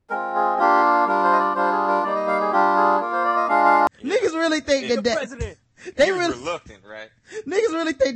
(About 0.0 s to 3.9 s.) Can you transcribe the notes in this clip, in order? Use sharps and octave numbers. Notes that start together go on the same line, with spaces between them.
G#3 C4 F4 A#4
G#4
A#3 D4 F4 G4
G3 D4 F4 A#4
C5
D#5
D5
G3 D4 F4 C5
G#4
A#4
G3 A#3 D#4 D5
D#5
F5
G#4
G3 D4 F4 G4
G#4
A#3 F4 A#4
C5
D5
D#5
G#3 D4 F4 F5
F5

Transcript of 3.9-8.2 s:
niggas really think The that, that president. they He was really, reluctant, right? niggas really think